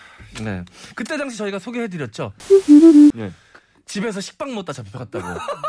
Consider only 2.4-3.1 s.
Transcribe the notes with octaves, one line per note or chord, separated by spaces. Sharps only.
G4
D4
E4
D4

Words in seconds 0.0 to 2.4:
네. 그때 당시 저희가 소개해 드렸죠.